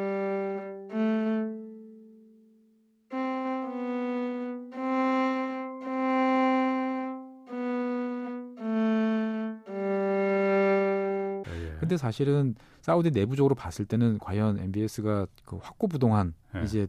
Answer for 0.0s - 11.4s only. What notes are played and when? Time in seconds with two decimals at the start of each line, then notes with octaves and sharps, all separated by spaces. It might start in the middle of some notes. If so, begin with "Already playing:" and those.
Already playing: G3
0.93 A3
3.13 C4
3.67 B3
4.77 C4
5.87 C4
7.52 B3
8.62 A3
9.72 G3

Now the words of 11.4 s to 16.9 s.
예. 근데 사실은 사우디 내부적으로 봤을 때는 과연 MBS가 그 확고부동한 예. 이제